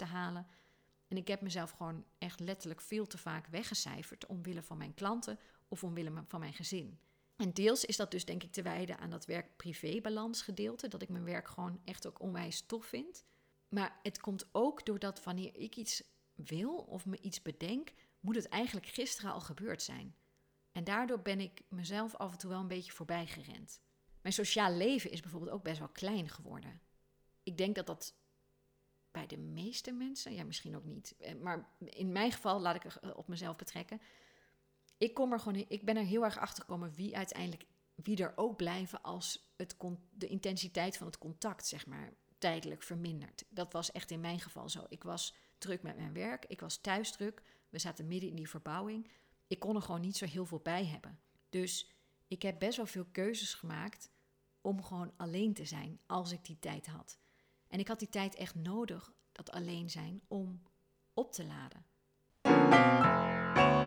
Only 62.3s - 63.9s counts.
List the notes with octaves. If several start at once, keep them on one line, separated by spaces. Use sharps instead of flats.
D3 F3 A#3 B3 C#4
B2 C4 F5 D6 B6 G7
F1 E6
D2 B3 C#5 E7 F7